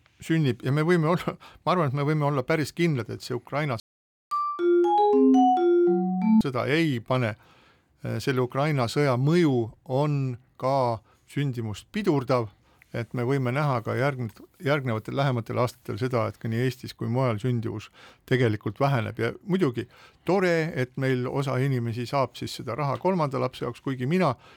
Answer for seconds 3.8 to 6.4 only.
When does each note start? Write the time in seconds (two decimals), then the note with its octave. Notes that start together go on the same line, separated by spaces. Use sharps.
4.31 D6
4.59 F4
4.84 G#5
4.98 G#4
5.13 C4
5.34 F#5
5.57 F4
5.87 F#3
6.22 A3